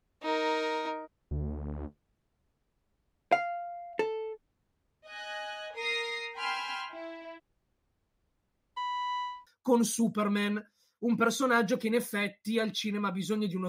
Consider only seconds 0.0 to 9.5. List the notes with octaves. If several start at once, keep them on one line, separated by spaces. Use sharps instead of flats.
D#4 A#4
D2
F5
A4
D#5 G#5 F#6
A#4 D#6 A#6 C7
G5 G#5 B5 C6 E6 F6
E4
B5